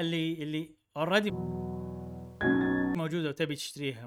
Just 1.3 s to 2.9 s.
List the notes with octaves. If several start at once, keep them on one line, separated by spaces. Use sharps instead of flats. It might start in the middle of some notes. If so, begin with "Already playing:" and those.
Already playing: E2 B2 F#3
B1 B2 F#3 C#4 G#6
A6